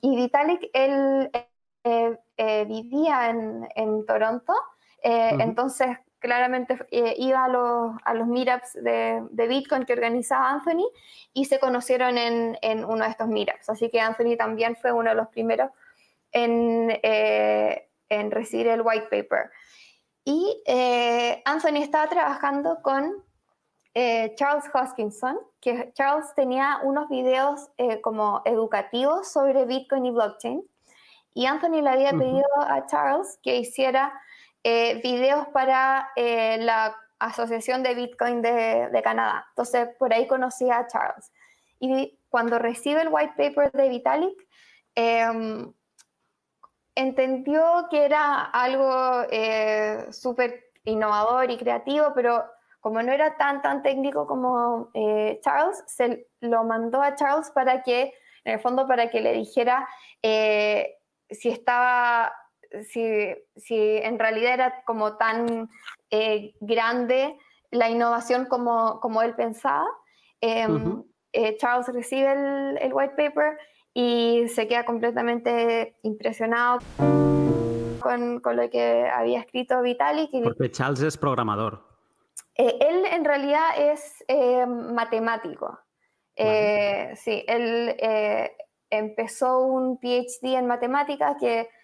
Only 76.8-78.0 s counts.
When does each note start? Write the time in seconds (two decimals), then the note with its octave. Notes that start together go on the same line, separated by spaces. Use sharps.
76.99 C#3 F#3 A#3 D4
77.46 A#2 A#3 E4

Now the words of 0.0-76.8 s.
y Vitalik, él vivía en, en Toronto, entonces claramente iba a los, a los meetups de, de, Bitcoin que organizaba Anthony y se conocieron en, en, uno de estos meetups. Así que Anthony también fue uno de los primeros en, en recibir el white paper. Y Anthony estaba trabajando con eh, Charles Hoskinson, que Charles tenía unos videos eh, como educativos sobre Bitcoin y blockchain. Y Anthony le había pedido a Charles que hiciera eh, videos para la Asociación de Bitcoin de, Canadá. Entonces, por ahí conocí a Charles. Y cuando recibe el white paper de Vitalik, em, entendió que era algo súper innovador y creativo, pero como no era tan, tan técnico como eh, Charles, se lo mandó a Charles para que, en el fondo, para que le dijera eh, si estaba, si, si, en realidad era como tan eh, grande la innovación como, como él pensaba. Em, Charles recibe el, el, white paper y se queda completamente impresionado